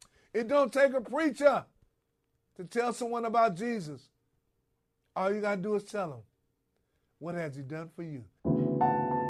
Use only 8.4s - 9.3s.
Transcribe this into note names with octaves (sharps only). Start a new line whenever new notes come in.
D2 C#3 E3 B3
F#5 A5
A5